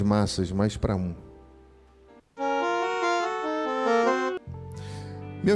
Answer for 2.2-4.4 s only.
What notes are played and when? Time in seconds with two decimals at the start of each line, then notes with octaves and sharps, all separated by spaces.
2.39 C#4 A#4
2.61 F4
2.81 F#4
3.02 F4 F5
3.23 F#4 A4
3.43 D#4
3.65 C4
3.85 A#3 A#4
4.06 C4 F#4 C5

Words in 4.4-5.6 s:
Meu